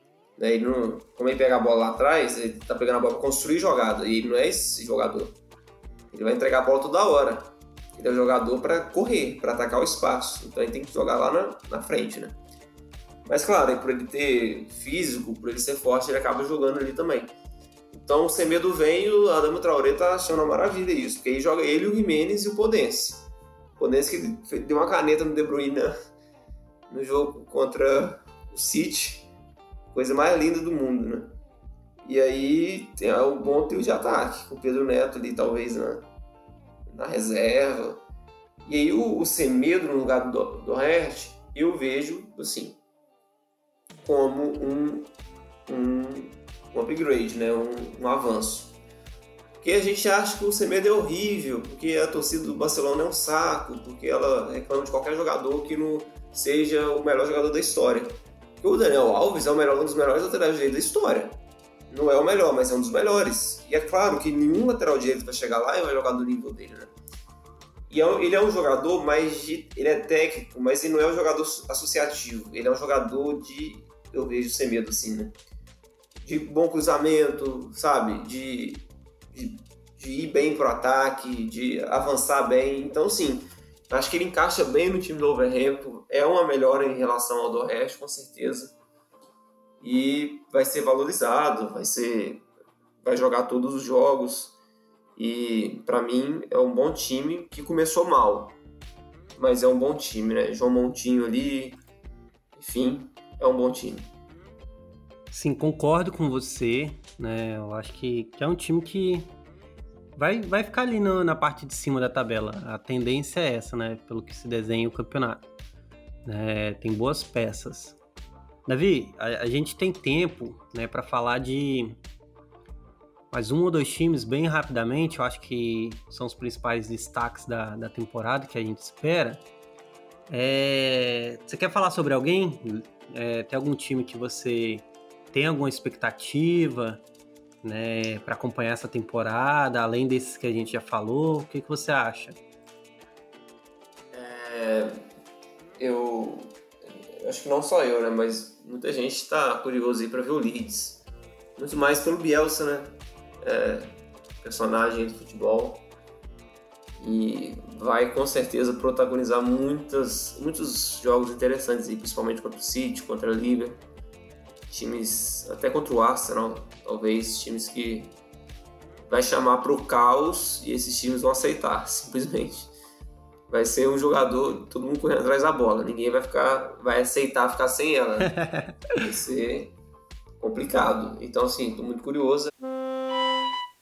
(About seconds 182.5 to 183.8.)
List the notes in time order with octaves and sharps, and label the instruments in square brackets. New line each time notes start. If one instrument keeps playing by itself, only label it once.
[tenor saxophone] C4
[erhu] B5